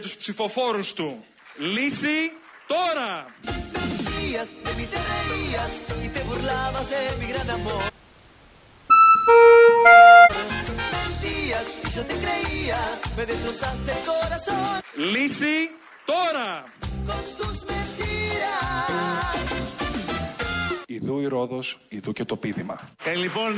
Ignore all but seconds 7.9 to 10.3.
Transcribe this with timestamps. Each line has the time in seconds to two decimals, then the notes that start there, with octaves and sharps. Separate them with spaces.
8.90 E6
9.28 A#4
9.85 F5